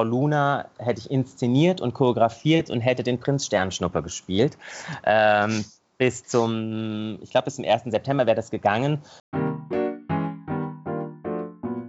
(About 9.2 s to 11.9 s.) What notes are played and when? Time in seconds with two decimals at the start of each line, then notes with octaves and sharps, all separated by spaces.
9.33 C3 D#3 G3 A#3
9.70 F#3 A#3 D4 F#4
10.09 E3 G#3 C#4
10.48 D#3 G3 B3
10.86 D#3 G3 A#3 D4 F4
11.24 F3 A3 D4 F#4
11.63 A#2 F#3 B3